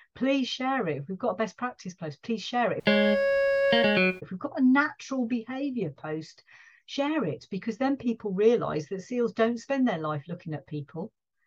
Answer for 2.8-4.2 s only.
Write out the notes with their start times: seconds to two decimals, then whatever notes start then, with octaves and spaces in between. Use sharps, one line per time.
2.87 G#3 C#5
3.73 A#3
3.84 G#3
3.97 F#3